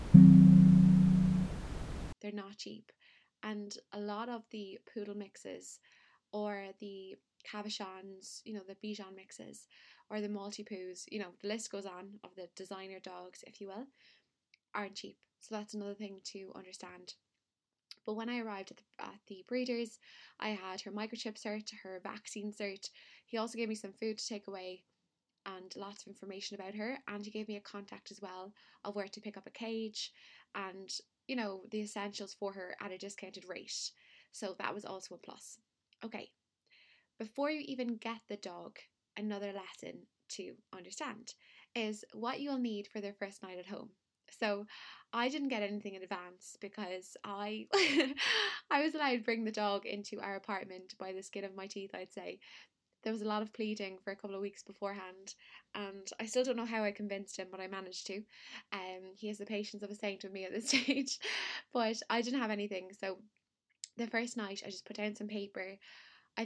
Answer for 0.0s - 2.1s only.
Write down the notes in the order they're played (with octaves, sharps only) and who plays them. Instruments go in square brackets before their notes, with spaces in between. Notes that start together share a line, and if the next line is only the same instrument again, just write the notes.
[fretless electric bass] D#3 F#3 C4